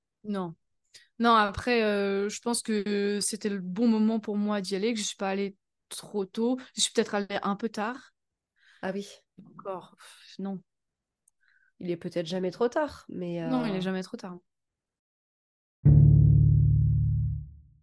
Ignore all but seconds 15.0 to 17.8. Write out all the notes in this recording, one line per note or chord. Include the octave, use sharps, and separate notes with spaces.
A1 D2 D3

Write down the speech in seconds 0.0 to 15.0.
Non. Non, après, euh, je pense que c'était le bon moment pour moi d'y aller, que je suis pas allée trop tôt. Je suis peut-être allée un peu tard. Ah oui. Encore, non. Il est peut-être jamais trop tard, mais... Non, il est euh, jamais trop tard.